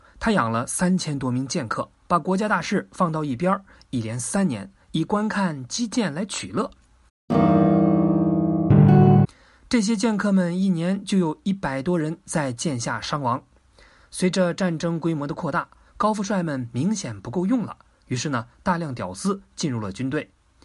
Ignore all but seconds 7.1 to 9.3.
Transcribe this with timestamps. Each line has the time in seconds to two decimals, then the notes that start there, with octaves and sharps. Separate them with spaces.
7.30 E2 G2 D#3
8.70 A2 D3 G3
8.88 F#4